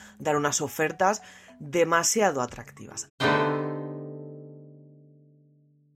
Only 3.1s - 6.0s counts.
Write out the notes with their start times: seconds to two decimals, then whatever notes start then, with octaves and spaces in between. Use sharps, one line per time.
3.20 D3 A3 B3 D#4 G4 C5